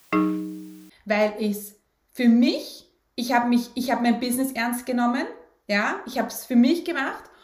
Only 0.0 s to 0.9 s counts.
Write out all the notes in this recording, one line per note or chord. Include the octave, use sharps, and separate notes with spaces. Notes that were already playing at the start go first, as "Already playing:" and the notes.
F#3 D#4 G#4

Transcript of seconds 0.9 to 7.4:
Weil es für mich ich habe mich, ich habe mein Business ernst genommen, ja, ich habe es für mich gemacht.